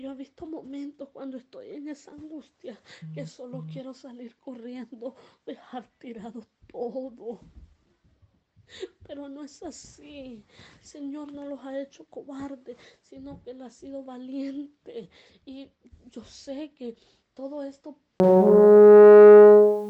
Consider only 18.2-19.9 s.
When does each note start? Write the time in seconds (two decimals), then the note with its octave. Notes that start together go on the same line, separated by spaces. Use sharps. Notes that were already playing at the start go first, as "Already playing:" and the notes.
Already playing: F#3
18.43 G#3